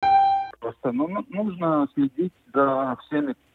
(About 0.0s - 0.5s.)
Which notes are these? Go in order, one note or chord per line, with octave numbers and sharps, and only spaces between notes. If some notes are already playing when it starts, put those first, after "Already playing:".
G5